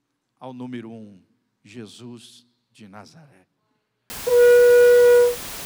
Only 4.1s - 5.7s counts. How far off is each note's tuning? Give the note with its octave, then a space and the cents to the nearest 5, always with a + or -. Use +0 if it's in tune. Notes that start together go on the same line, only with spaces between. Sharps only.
B4 -30